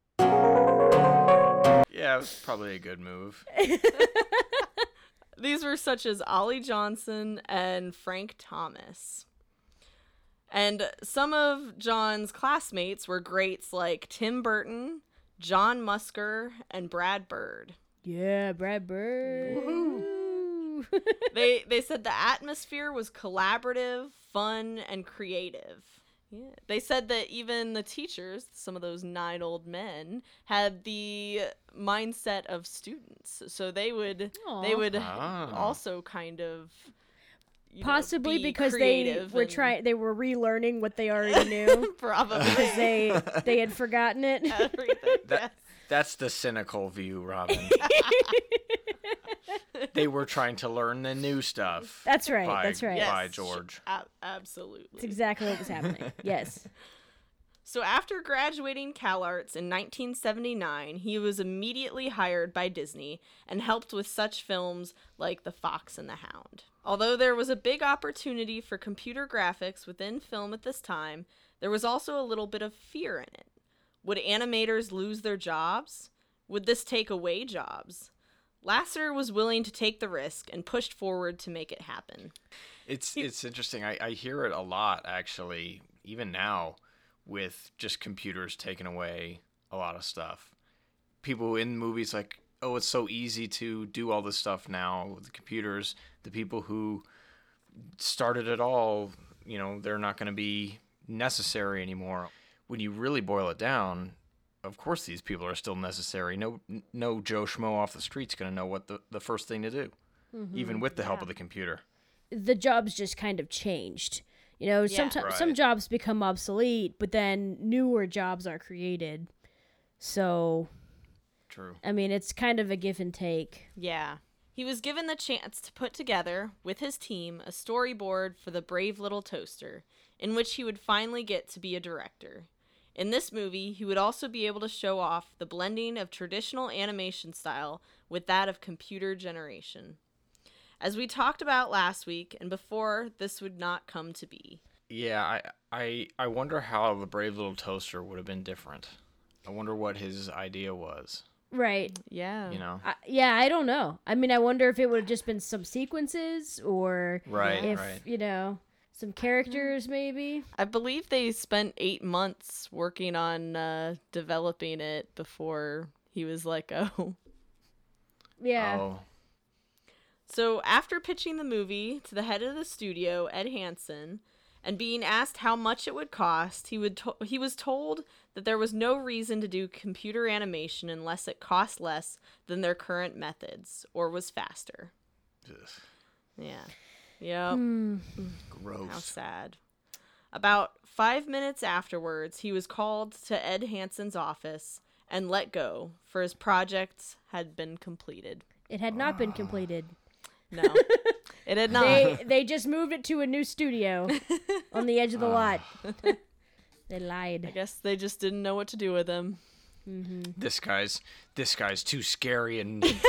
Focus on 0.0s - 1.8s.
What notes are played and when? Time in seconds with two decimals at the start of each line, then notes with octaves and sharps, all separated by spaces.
0.19 B2 F#3 A#3 C#4 F4 F#4
0.32 G#4
0.44 A#4
0.56 B4
0.67 C5
0.80 C#5
0.92 D3 F#3 B3 C5
1.04 C5
1.28 C#5
1.64 C3 F3 A#3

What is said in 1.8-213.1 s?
Yeah, it was probably a good move. These were such as Ollie Johnston and Frank Thomas. And some of John's classmates were greats like Tim Burton, John Musker, and Brad Bird. Yeah, Brad Bird. They they said the atmosphere was collaborative, fun, and creative. Yeah. They said that even the teachers, some of those nine old men, had the mindset of students. So they would Aw. they would Ah. also kind of you know, Possibly be because they were and- trying, they were relearning what they already knew probably because they they had forgotten it. everything. That that's the cynical view, Robin. they were trying to learn the new stuff. That's right. by, that's right. Yes. By George. A- absolutely. That's exactly what was happening. Yes. So after graduating CalArts in 1979, he was immediately hired by Disney and helped with such films like The Fox and the Hound. Although there was a big opportunity for computer graphics within film at this time, there was also a little bit of fear in it. Would animators lose their jobs? Would this take away jobs? Lasseter was willing to take the risk and pushed forward to make it happen. It's it's interesting. I, I hear it a lot actually, even now, with just computers taking away a lot of stuff. People in movies like, oh, it's so easy to do all this stuff now with the computers. The people who started it all, you know, they're not going to be necessary anymore. When you really boil it down, of course these people are still necessary. No no Joe Schmo off the street's going to know what the, the first thing to do, mm-hmm. even with the help of the computer. the jobs just kind of changed. You know, Yeah. sometimes some jobs become obsolete, but then newer jobs are created. So, True. I mean, it's kind of a give and take. Yeah. He was given the chance to put together, with his team, a storyboard for The Brave Little Toaster, in which he would finally get to be a director. In this movie, he would also be able to show off the blending of traditional animation style with that of computer generation. As we talked about last week and before, this would not come to be. Yeah, I I I wonder how the brave little toaster would have been different. I wonder what his idea was. Right. Yeah. You know. I, yeah, I don't know. I mean, I wonder if it would have just been some sequences or Right, if, right. you know, some characters maybe. I believe they spent eight months working on uh, developing it before he was let go. Yeah. Oh, So, after pitching the movie to the head of the studio, Ed Hansen, and being asked how much it would cost, he would to- he was told that there was no reason to do computer animation unless it cost less than their current methods or was faster. ugh, Yeah. Yep. How gross. How sad. About five minutes afterwards, he was called to Ed Hansen's office and let go, for his projects had been completed. It had not been ah. completed. No, it had not. They they just moved it to a new studio on the edge of the ah. lot. they lied. I guess they just didn't know what to do with him. Mm-hmm. This guy's this guy's too scary and